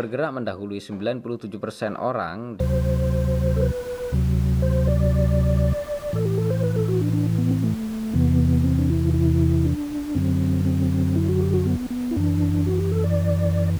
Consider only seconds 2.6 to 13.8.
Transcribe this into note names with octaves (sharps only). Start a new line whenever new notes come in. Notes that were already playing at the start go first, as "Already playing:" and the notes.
Already playing: D2 C3 F#3 C5
A4
B4
D2 C3 F#3
C5
D5
A2 E3 A4
G4
A4
C5
B4
A4
F#4
D4
D4
B3
C4
A3
E2 C3 E3 B3
C4
D4
E4
E4
D4
F#2 D3 F#3 C4
C4
E4
F#4
G4
F#4
B3
B3
E4
F#2 E3 D4
F#4
G4
A4
D5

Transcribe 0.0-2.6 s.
bergerak mendahului 97% orang